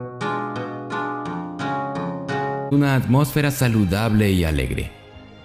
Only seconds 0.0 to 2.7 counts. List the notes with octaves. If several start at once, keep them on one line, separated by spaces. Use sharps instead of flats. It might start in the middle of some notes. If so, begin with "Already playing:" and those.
Already playing: B2
G#3 D4 F4
B2
G#3 D4 F4
F2
C#3 G#3 C#4 F#4
F2
C#3 G#3 C#4 F#4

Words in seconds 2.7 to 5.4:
una atmósfera saludable y alegre.